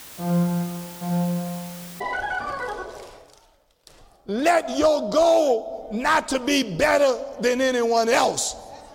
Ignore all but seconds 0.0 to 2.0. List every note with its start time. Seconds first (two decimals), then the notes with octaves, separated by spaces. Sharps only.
0.19 F3
1.01 F3